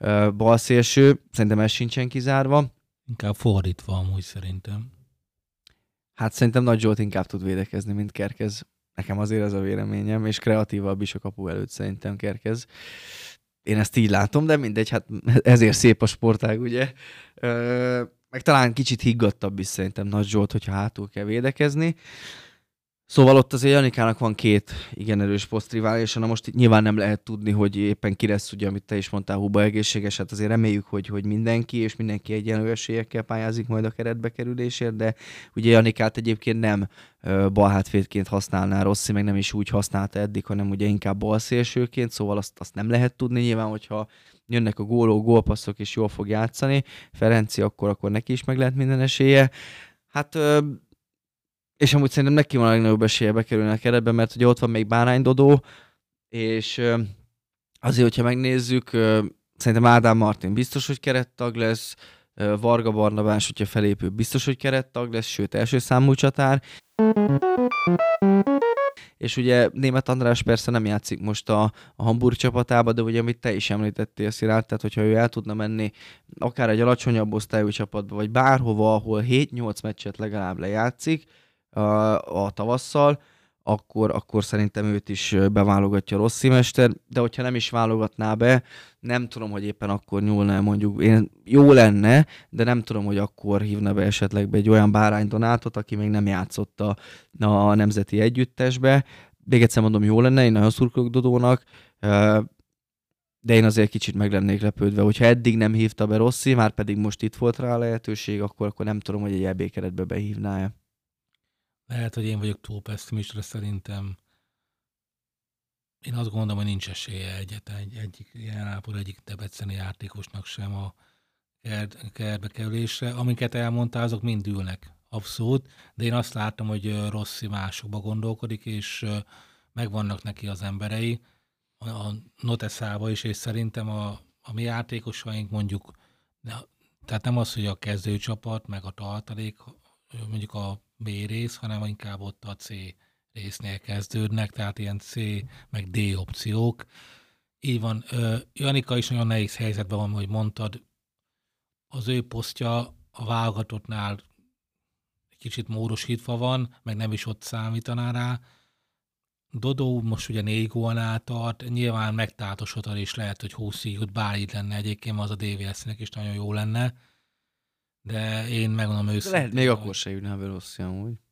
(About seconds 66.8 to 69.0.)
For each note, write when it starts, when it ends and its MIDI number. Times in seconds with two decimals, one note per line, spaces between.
66.99 67.12 57
67.16 67.27 56
67.29 67.37 49
67.42 67.56 66
67.58 67.67 59
67.71 67.87 86
67.87 67.96 53
67.99 68.15 76
68.22 68.41 55
68.47 68.58 61
68.62 68.73 70
68.77 68.88 73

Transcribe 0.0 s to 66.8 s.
balszélső, szerintem ez sincsen kizárva. Inkább fordítva amúgy szerintem. Hát szerintem Nagy Zsolt inkább tud védekezni, mint Kerkez. Nekem azért ez a véleményem, és kreatívabb is a kapu előtt szerintem Kerkez én ezt így látom, de mindegy, hát ezért szép a sportág, ugye. Ö, meg talán kicsit higgadtabb is szerintem Nagy Zsolt, hogyha hátul kell védekezni. Szóval ott azért Janikának van két igen erős posztrivális, na most nyilván nem lehet tudni, hogy éppen ki lesz, ugye, amit te is mondtál, Huba egészséges, hát azért reméljük, hogy, hogy mindenki, és mindenki egyenlő esélyekkel pályázik majd a keretbe kerülésért, de ugye Janikát egyébként nem balhátvédként használná Rossi, meg nem is úgy használta eddig, hanem ugye inkább balszélsőként, szóval azt, azt nem lehet tudni nyilván, hogyha jönnek a góló, gólpasszok, és jól fog játszani, Ferenci, akkor, akkor neki is meg lehet minden esélye. Hát és amúgy szerintem neki van a legnagyobb esélye bekerülni a keretbe, mert ugye ott van még Bárány Dodó, és azért, hogyha megnézzük, szerintem Ádám Martin biztos, hogy kerettag lesz, Varga Barnabás, hogyha felépül, biztos, hogy kerettag lesz, sőt első számú csatár,